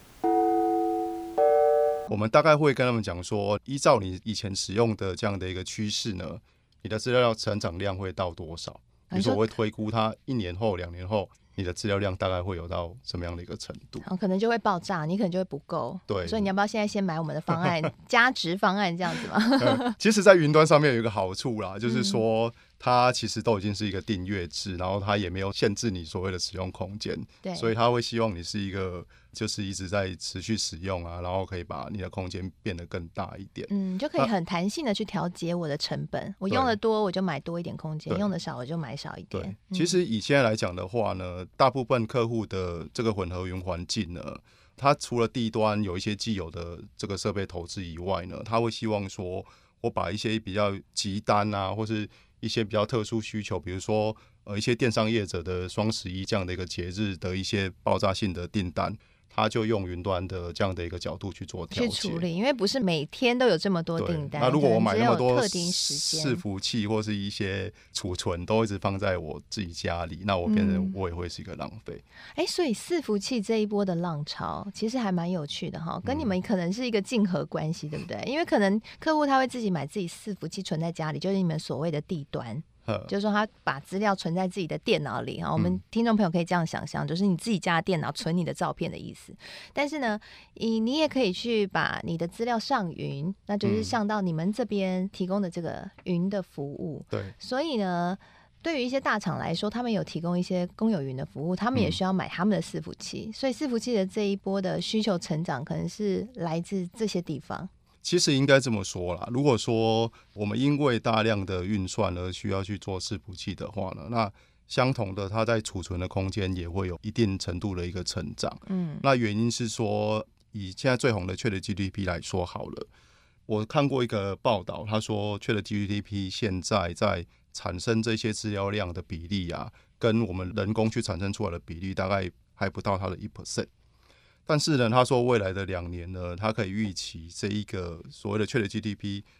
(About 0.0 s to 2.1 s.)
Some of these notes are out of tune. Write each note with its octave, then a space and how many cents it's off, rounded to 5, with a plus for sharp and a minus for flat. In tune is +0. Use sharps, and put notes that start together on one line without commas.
E4 +35 A4 +0 F#5 +0
A#4 -45 D5 +0 F#5 +35